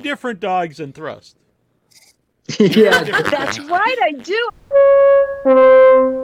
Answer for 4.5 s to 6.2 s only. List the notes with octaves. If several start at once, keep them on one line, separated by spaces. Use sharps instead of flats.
C#5
C4